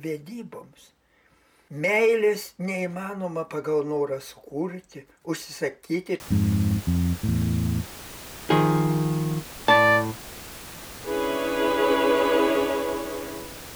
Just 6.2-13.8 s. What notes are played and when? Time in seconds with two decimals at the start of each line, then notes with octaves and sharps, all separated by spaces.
6.30 F2 G#2
6.87 F2
7.23 E2 A2
8.50 D#3 F3 G#4
9.68 A2 D5 A5
11.03 C#4 D4 E4 G#4 B4 C#5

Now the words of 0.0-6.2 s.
vedyboms. Meilės neįmanoma pagal norą sukurti, užsisakyti